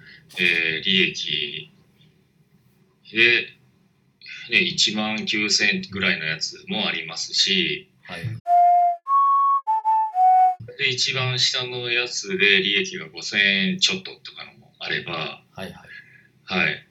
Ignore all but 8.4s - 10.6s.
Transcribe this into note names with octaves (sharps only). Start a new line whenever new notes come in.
F5
C#6
A5
A5
F#5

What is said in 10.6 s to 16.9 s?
で、一番下のやつで利益が5000円ちょっととかのもあれば、はいはい。はい。